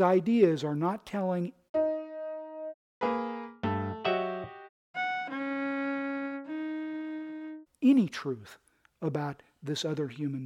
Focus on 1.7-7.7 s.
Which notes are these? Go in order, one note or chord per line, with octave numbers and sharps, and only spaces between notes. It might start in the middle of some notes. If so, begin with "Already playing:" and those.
D#4
A#3 G#4 B4
G2 A3
F#3 F#4 G4 D#5 E5 F#5
F#5
C#4
D#4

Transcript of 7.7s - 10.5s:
any truth about this other human